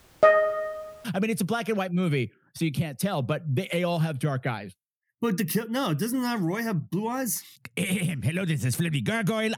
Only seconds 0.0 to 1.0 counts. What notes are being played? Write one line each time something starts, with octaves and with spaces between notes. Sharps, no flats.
D#5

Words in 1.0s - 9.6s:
I mean, it's a black and white movie, so you can't tell, but they, they all have dark eyes. But the kill no, doesn't that Roy have blue eyes? Hello, this is Flippy Gargoyle.